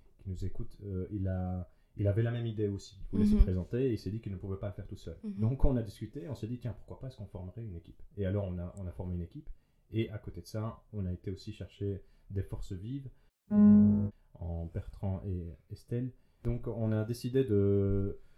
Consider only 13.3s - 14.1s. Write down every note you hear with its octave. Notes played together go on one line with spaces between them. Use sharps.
G#1 G2 G#3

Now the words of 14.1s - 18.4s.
en Bertrand et Estelle. Donc on a décidé de,